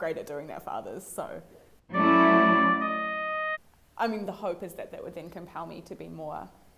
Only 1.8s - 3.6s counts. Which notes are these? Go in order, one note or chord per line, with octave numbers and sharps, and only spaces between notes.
F#3 A3 C#4 E4 D5
D#5